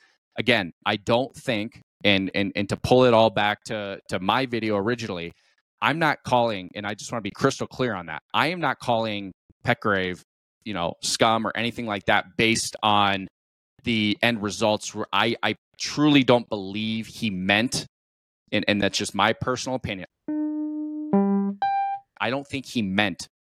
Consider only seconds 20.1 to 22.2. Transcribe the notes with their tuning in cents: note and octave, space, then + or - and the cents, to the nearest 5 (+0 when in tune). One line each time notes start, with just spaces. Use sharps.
D#4 -45
G3 +20
G5 +15